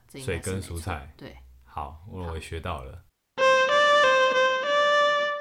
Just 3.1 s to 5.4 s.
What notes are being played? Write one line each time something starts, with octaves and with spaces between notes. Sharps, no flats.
C5
D5
C5
C5
D5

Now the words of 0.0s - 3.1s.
水跟蔬菜，对。好，我也学到了。